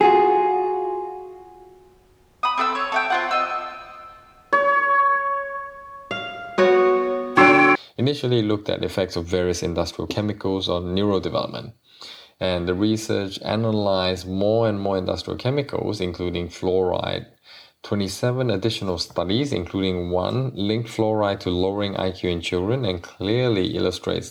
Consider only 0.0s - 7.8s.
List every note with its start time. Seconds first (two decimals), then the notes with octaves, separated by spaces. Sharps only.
0.01 F4 F#4 G#4
2.43 B5 D#6
2.58 C4 A4 B5 E6
2.75 C#5
2.92 A4 E5 G5
3.10 C4 F4 F#5
3.31 D#5 E6
4.53 C#5
6.11 F5
6.58 B3 F#4 C#5
7.37 D3 F#3 C#5 G5 C6 E6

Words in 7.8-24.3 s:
initially looked at the effects of various industrial chemicals on neurodevelopment. And the research analyzed more and more industrial chemicals, including fluoride, 27 additional studies, including one, linked fluoride to lowering IQ in children and clearly illustrates